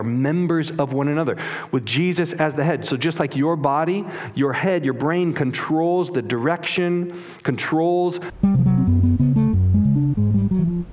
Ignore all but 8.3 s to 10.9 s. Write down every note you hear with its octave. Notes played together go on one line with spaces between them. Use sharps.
G3
C3 F3
F#3
C4
F#2 B3
B3
C#3 B3
A3
F#2
G#3
C#3
D4
G#2 G#3
G3
F#3
E3
F3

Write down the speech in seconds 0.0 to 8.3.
members of one another with Jesus as the head. So, just like your body, your head, your brain controls the direction, controls